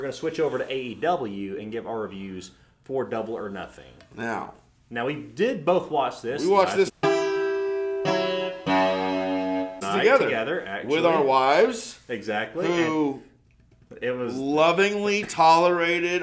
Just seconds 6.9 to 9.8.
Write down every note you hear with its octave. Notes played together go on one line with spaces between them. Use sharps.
E4 G4
F#3 E4
F#2